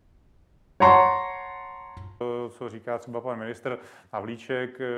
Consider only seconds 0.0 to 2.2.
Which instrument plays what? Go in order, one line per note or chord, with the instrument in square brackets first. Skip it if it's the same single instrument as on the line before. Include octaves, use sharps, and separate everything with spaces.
[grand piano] C#5 F#5 A5 A#5 C6 C#6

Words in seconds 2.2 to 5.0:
co říká třeba pan minister Havlíček,